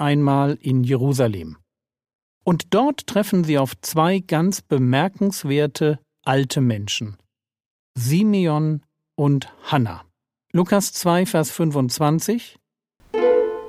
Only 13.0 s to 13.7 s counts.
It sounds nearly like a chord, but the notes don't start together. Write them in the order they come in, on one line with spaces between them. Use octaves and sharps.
A4 F4 B4 D4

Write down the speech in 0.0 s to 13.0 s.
einmal in Jerusalem. Und dort treffen sie auf zwei ganz bemerkenswerte alte Menschen. Simeon und Hannah. Lukas 2, Vers 25